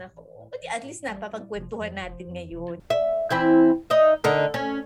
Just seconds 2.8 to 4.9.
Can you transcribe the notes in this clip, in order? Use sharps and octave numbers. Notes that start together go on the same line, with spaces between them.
E5
E3 C4 E4
D#4 D#5 E5
D3 D#4 A#4
C#4